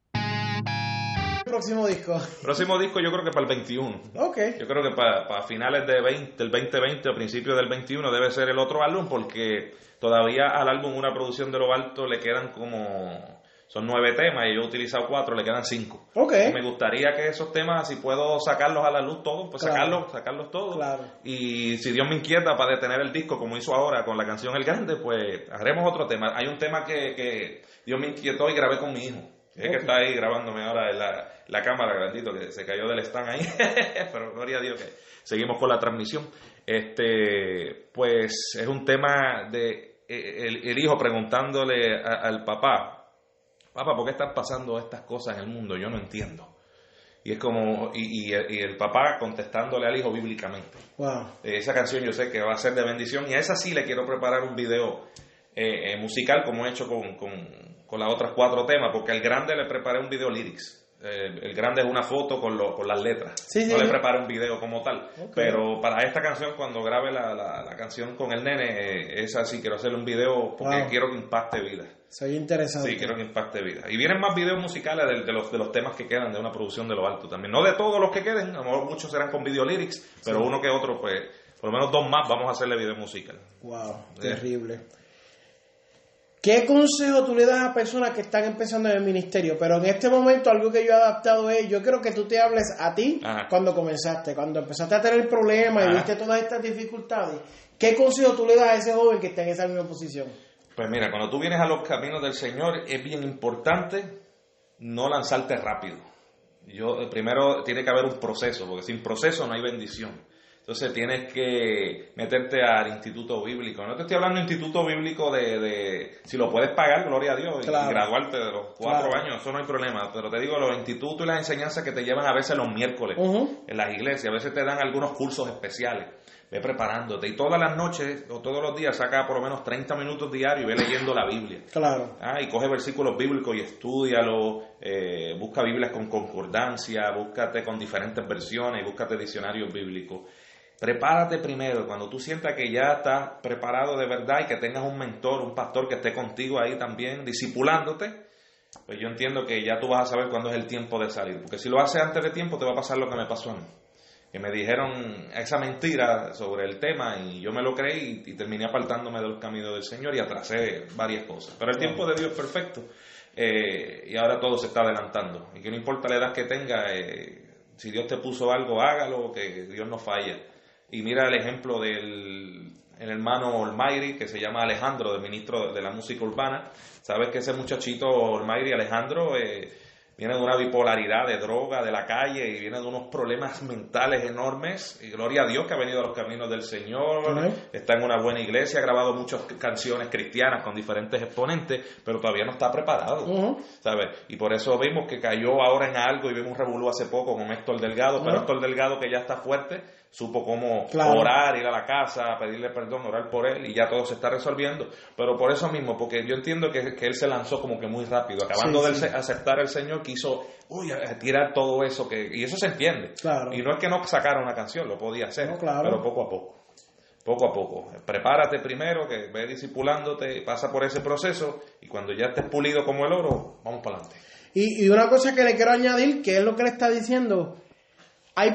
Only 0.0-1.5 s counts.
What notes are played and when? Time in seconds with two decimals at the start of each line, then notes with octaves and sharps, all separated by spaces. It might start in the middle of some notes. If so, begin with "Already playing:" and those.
0.15 A2 C#3 F#3 G#3
0.67 F5 G#5
1.17 E2 G2 D3 G4 G#4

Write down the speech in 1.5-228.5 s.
próximo disco? El próximo disco yo creo que para el 21. Ok. Yo creo que para, para finales de 20, del 2020 o principios del 21 debe ser el otro álbum porque todavía al álbum una producción de lo alto le quedan como son nueve temas y yo he utilizado cuatro, le quedan cinco. Okay. Me gustaría que esos temas, si puedo sacarlos a la luz todos, pues sacarlos, sacarlos todos. Claro. Y si Dios me inquieta para detener el disco, como hizo ahora con la canción El Grande, pues haremos otro tema. Hay un tema que, que Dios me inquietó y grabé con mi hijo. Es que está ahí grabándome ahora la, la cámara, grandito, que se cayó del stand ahí. Pero gloria a Dios que seguimos con la transmisión. Este, pues es un tema de eh, el, hijo preguntándole al papá, papá, ¿por qué están pasando estas cosas en el mundo? Yo no entiendo. Y es como, y, el papá contestándole al hijo bíblicamente. Wow. Esa canción yo sé que va a ser de bendición y a esa sí le quiero preparar un video eh, eh, musical como he hecho con, con, con las otras cuatro temas, porque al grande le preparé un video lyrics. Eh, el grande es una foto con, lo, con las letras. no le preparé un video como tal. Pero para esta canción, cuando grabe la, la, canción con el nene, eh, es así, quiero hacerle un video porque quiero que impacte vida. Soy interesante. Sí, quiero que impacte vida. Y vienen más videos musicales de, los, de los temas que quedan de una producción de lo alto también. No de todos los que queden, a lo mejor muchos serán con video lyrics, pero uno que otro, pues, por lo menos dos más vamos a hacerle video musical. Wow, terrible. ¿Qué consejo tú le das a personas que están empezando en el ministerio? Pero en este momento algo que yo he adaptado es, yo quiero que tú te hables a ti Ajá. cuando comenzaste, cuando empezaste a tener problemas y Ajá. viste todas estas dificultades. ¿Qué consejo tú le das a ese joven que está en esa misma posición? Pues mira, cuando tú vienes a los caminos del Señor es bien importante no lanzarte rápido. Yo eh, primero tiene que haber un proceso, porque sin proceso no hay bendición. Entonces tienes que meterte al instituto bíblico. No te estoy hablando de instituto bíblico de, de- si lo puedes pagar, gloria a Dios, y- Claro. y graduarte de los cuatro Claro. años, eso no hay problema. Pero te digo, los institutos y las enseñanzas que te llevan a veces los miércoles en las iglesias, a veces te dan algunos cursos especiales. Ve preparándote y todas las noches o todos los días saca por lo menos 30 minutos diarios y ve leyendo la Biblia. Claro. Ah, y coge versículos bíblicos y estudialo, eh, busca Biblias con concordancia, búscate con diferentes versiones, búscate diccionarios bíblicos. Prepárate primero, cuando tú sientas que ya estás preparado de verdad y que tengas un mentor, un pastor que esté contigo ahí también, discipulándote, pues yo entiendo que ya tú vas a saber cuándo es el tiempo de salir. Porque si lo haces antes de tiempo, te va a pasar lo que me pasó a mí. Que me dijeron esa mentira sobre el tema y yo me lo creí y, y terminé apartándome de los caminos del Señor y atrasé varias cosas. Pero el tiempo de Dios es perfecto eh, y ahora todo se está adelantando. Y que no importa la edad que tenga, eh, si Dios te puso algo, hágalo, que Dios no falla. Y mira el ejemplo del el hermano Olmairi, que se llama Alejandro, del ministro de la música urbana. Sabes que ese muchachito Olmairi, Alejandro, eh, viene de una bipolaridad de droga, de la calle, y viene de unos problemas mentales enormes. Y gloria a Dios que ha venido a los caminos del Señor, está en una buena iglesia, ha grabado muchas canciones cristianas con diferentes exponentes, pero todavía no está preparado. Ujú. ¿sabes? Y por eso vimos que cayó ahora en algo y vimos un revolú hace poco con Héctor Delgado, pero Ajá. Héctor Delgado que ya está fuerte, supo cómo Claro. orar, ir a la casa, pedirle perdón, orar por él y ya todo se está resolviendo. Pero por eso mismo, porque yo entiendo que, que él se lanzó como que muy rápido, acabando Sí, de sí. aceptar al Señor, quiso uy, tirar todo eso, que y eso se entiende. Claro. Y no es que no sacara una canción, lo podía hacer, No, claro. pero poco a poco. Poco a poco. Prepárate primero, que ve disipulándote, pasa por ese proceso y cuando ya estés pulido como el oro, vamos para adelante. Y, y una cosa que le quiero añadir, que es lo que le está diciendo, hay